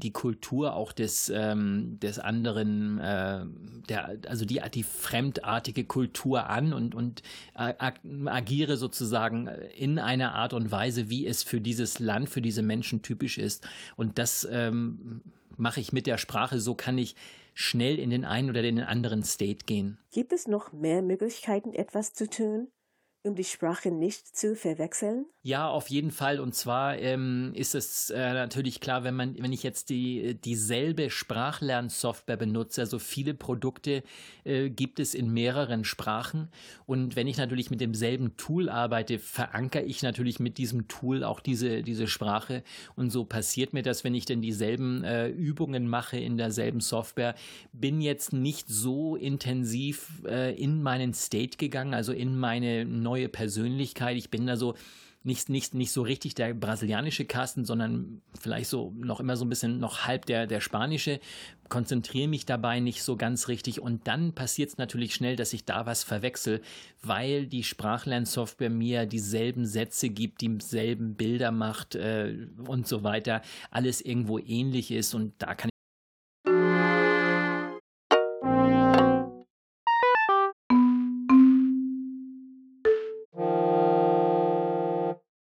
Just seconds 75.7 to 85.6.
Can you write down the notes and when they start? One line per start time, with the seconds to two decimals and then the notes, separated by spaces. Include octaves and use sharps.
76.47 F3 D4 F#4 G#4 C6
78.11 F#4 A#4 D#5
78.43 A#1 C4
78.94 F#3 B3
79.87 A#5
80.03 B4
80.15 A5
80.29 G4
80.70 B3
81.30 C4
82.85 A4
83.35 D#3 F3